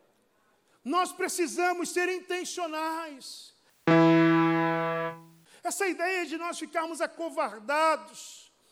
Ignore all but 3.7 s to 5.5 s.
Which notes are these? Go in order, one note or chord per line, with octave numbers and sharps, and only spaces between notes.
E3 E4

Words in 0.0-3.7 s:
Nós precisamos ser intencionais.